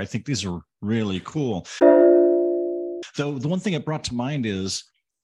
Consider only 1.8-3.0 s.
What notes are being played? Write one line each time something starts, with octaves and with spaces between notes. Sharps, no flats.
D4 F4 C5 D5 E5